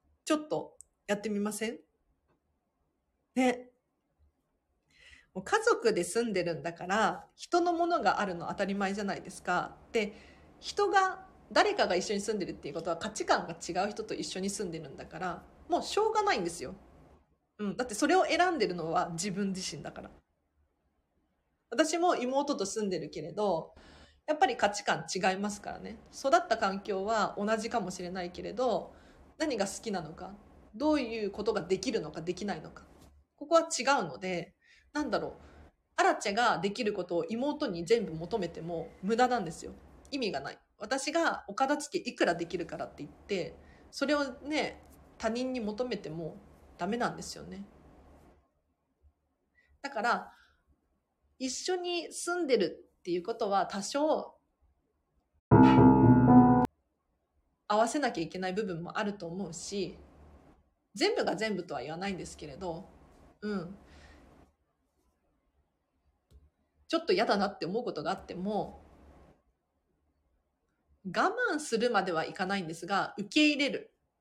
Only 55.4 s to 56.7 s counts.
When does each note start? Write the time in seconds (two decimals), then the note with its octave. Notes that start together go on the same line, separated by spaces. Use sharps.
55.51 C2
55.77 C2
56.02 B2
56.28 B3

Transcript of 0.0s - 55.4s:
ちょっとやってみません？ね。もう家族で住んでるんだから、人のものがあるの当たり前じゃないですか。で、人が、誰かが一緒に住んでるっていうことは価値観が違う人と一緒に住んでるんだから、もうしょうがないんですよ。うん。だってそれを選んでるのは自分自身だから。私も妹と住んでるけれど、やっぱり価値観違いますからね。育った環境は同じかもしれないけれど、何が好きなのか、どういうことができるのかできないのか。ここは違うので、なんだろう。アラチェができることを妹に全部求めても無駄なんですよ。意味がない。私がお片付けいくらできるからって言って、それをね、他人に求めてもダメなんですよね。だから、一緒に住んでるっていうことは多少